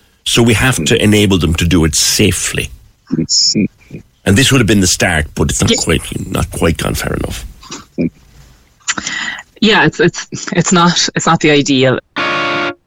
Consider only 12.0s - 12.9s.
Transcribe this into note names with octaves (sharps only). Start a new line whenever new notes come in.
D4 F4 C#5 D#5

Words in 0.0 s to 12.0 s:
So we have to enable them to do it safely. And this would have been the start, but it's not quite not quite gone far enough. yeah, it's it's it's not it's not the ideal.